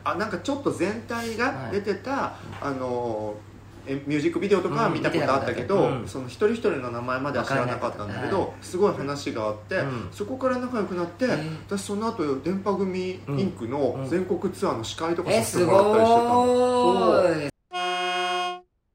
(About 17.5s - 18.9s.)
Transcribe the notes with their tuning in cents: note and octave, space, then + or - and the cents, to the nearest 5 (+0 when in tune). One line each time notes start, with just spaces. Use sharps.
F#3 -25 F4 +45